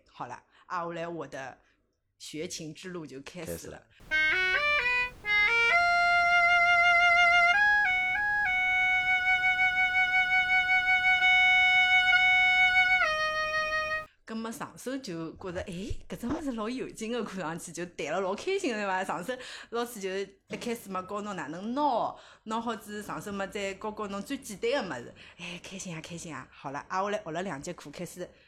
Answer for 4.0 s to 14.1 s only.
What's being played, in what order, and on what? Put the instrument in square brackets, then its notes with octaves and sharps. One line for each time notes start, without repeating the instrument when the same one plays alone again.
[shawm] D#4
F#4
D5
B4
G#4
A#4
F5
G#5
F#5
G#5
F#5
F#5
F#5
D#5